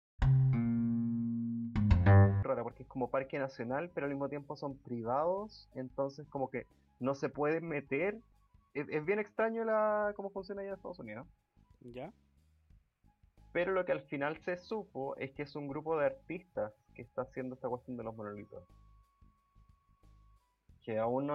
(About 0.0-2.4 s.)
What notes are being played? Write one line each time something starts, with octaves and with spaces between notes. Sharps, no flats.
C3
A#2
G#2
F2
G2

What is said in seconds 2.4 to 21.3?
rara porque es como parque nacional, pero al mismo tiempo son privados, entonces como que no se pueden meter. Es, es bien extraño la cómo funciona allá en Estados Unidos. ¿Ya? Pero lo que al final se supo es que es un grupo de artistas que está haciendo esta cuestión de los monolitos. Que aún no